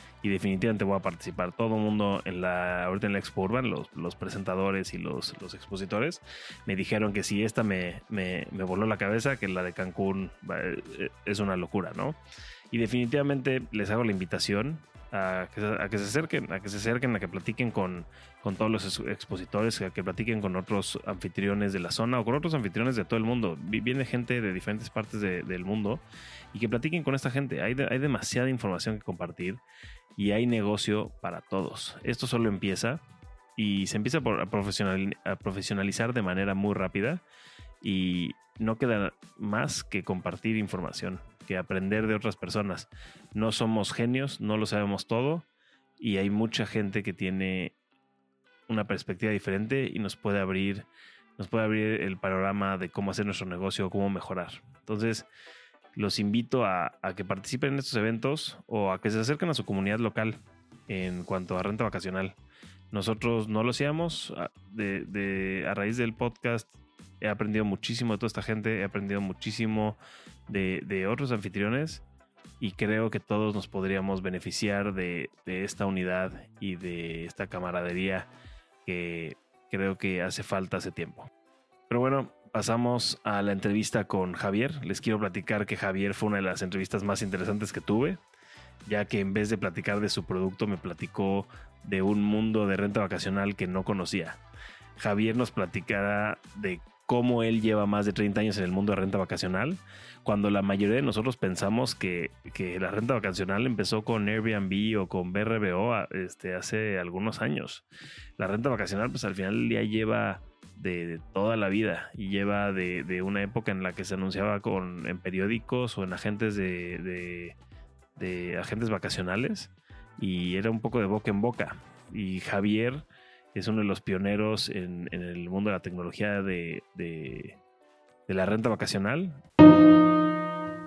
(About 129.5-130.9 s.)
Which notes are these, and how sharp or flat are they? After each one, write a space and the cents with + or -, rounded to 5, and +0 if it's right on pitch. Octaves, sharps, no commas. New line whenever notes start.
F3 -35 D#4 -15